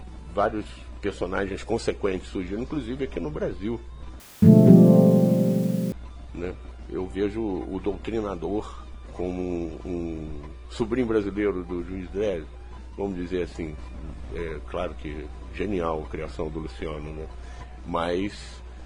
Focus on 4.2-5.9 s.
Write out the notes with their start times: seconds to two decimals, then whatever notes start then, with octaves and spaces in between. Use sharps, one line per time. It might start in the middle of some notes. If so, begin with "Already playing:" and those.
4.42 B2 D3 F3 G#3 A3
4.66 F3 G3 C4 G4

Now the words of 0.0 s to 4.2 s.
vários personagens consequentes surgiram, inclusive aqui no Brasil.